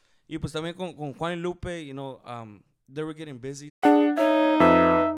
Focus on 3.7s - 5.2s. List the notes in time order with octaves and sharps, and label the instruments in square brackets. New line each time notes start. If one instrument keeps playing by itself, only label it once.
[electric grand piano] D4 F#5 [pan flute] G#4
[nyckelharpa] D#4 [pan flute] C#5 [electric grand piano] E5
[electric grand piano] F2 [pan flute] B4 [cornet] E5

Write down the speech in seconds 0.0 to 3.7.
Y pues también con, con Juan y Lupe, you know, um, they were getting busy